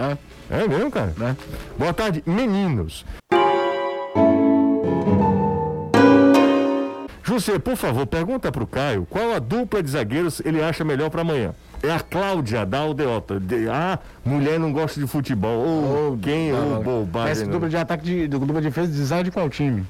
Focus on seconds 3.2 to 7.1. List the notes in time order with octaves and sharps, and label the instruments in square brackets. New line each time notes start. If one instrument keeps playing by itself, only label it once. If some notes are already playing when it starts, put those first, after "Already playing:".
[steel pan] F4 [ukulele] G4 [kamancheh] C#5 B5 [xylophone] G#5 D7 F#7
[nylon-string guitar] A3 C#4 E4 A4
C#3 F3
G2 C#3 G#3
D#2 A5
[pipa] A#3 B4 [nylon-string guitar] C#4 G4
[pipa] D#4 F4